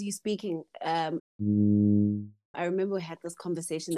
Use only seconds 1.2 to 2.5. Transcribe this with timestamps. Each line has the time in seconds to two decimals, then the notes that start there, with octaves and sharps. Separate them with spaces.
1.40 G#2